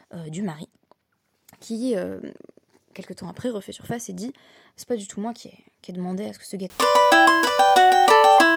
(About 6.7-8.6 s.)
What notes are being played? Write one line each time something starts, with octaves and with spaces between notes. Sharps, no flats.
B4 D5 C6
B5
E4 G5
C6
B4 D5 B5
G5
F#4 F#5
G5
A4 D5 B5
G5
E4 C6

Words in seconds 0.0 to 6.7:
du mari, qui quelques temps après refait surface et dit c'est pas du tout moi qui ai, qui ai demandé à ce que ce guet